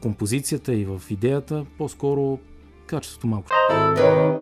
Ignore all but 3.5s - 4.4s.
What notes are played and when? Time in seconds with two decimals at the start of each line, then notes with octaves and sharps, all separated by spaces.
3.51 C5 D#5 A#5
3.69 G#1 E4 A4
3.96 C3 D#3 D#4 B4 C#5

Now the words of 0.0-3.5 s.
композицията и в идеята. По-скоро качеството малко